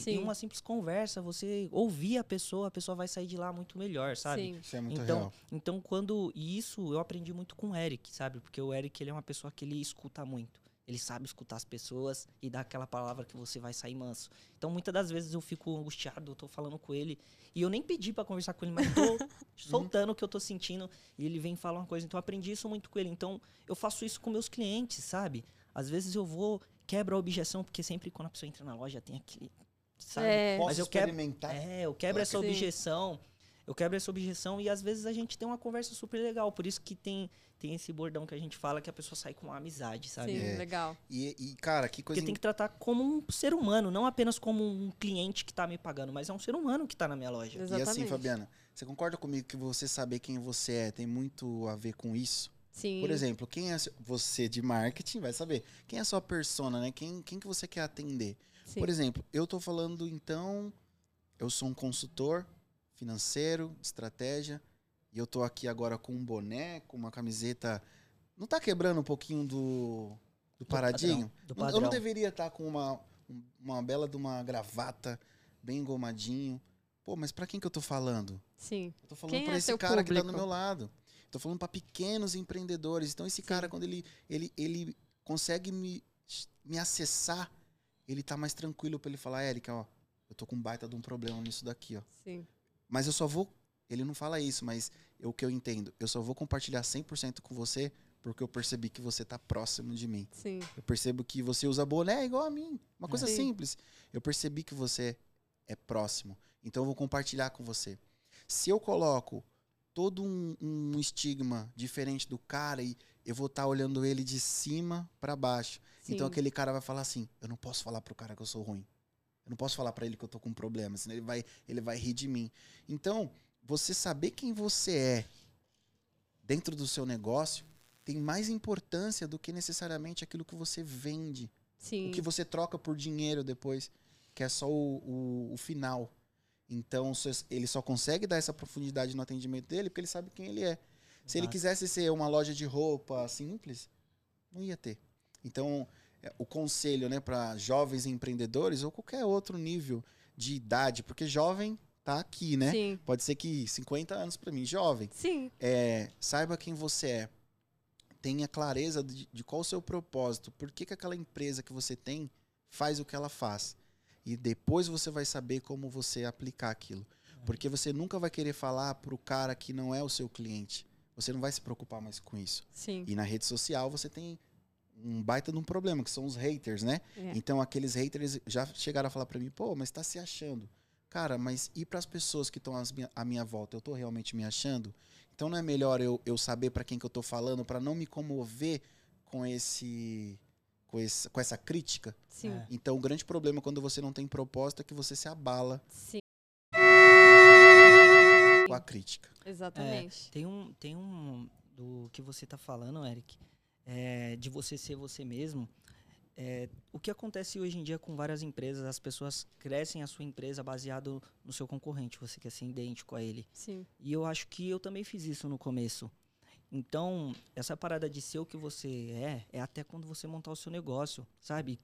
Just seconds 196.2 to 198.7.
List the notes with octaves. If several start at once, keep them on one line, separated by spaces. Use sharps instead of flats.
F#4 E5